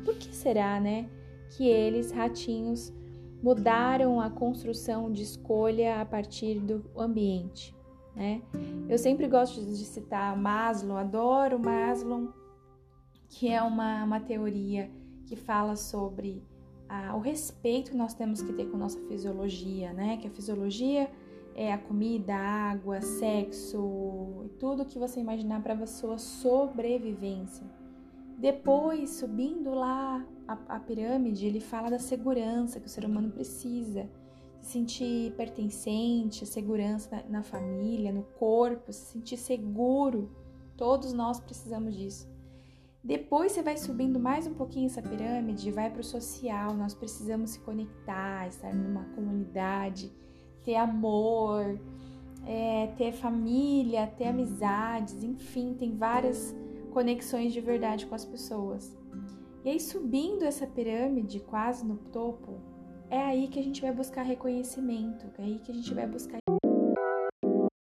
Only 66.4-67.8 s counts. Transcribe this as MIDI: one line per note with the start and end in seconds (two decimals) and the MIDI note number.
66.47 66.58 53
66.47 66.58 66
66.47 66.58 67
66.64 66.95 56
66.64 66.95 58
66.64 66.95 60
66.64 66.95 62
66.64 66.95 63
66.64 66.95 65
66.96 67.29 67
66.96 67.29 71
66.96 67.29 76
66.96 67.29 78
67.43 67.68 55
67.43 67.68 56
67.43 67.68 59
67.43 67.68 63
67.43 67.68 65
67.43 67.68 67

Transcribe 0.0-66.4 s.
Por que será, né, que eles, ratinhos, mudaram a construção de escolha a partir do ambiente, né? Eu sempre gosto de citar Maslow, adoro Maslow, que é uma, uma teoria que fala sobre o respeito que nós temos que ter com nossa fisiologia, né? Que a fisiologia é a comida, a água, sexo tudo que você imaginar para a sua sobrevivência. Depois, subindo lá a, a, pirâmide, ele fala da segurança que o ser humano precisa, se sentir pertencente, segurança na, na família, no corpo, se sentir seguro. Todos nós precisamos disso. Depois você vai subindo mais um pouquinho essa pirâmide, vai para o social. Nós precisamos se conectar, estar numa comunidade ter amor, é, ter família, ter amizades, enfim, tem várias conexões de verdade com as pessoas. E aí, subindo essa pirâmide, quase no topo, é aí que a gente vai buscar reconhecimento, é aí que a gente vai buscar